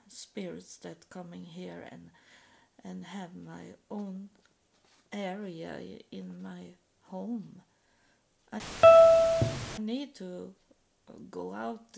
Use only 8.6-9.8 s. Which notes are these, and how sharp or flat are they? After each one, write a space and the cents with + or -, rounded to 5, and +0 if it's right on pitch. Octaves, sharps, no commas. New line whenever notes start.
E5 +0